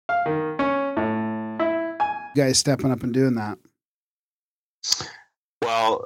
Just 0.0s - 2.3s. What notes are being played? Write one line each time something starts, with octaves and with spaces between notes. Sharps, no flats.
F5
D#3
C#4
A2
E4
G#5